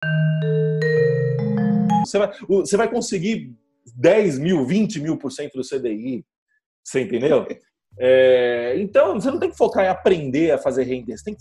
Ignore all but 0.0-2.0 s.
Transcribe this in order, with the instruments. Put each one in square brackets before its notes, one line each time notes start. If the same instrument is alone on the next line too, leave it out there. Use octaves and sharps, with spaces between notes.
[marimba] D#3
A4
A#4
C3
G#3
F3
G#5